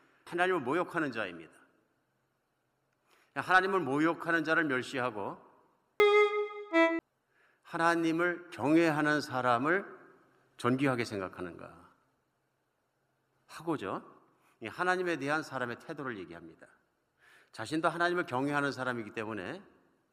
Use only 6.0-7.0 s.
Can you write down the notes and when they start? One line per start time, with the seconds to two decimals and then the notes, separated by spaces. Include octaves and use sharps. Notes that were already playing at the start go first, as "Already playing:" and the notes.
Already playing: G#4
6.74 E4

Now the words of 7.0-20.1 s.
하나님을 경외하는 사람을 존귀하게 생각하는가 하고죠. 하나님에 대한 사람의 태도를 얘기합니다. 자신도 하나님을 경외하는 사람이기 때문에